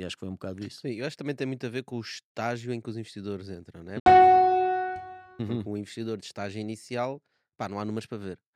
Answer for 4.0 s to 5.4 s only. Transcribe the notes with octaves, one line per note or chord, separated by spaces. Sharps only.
F#4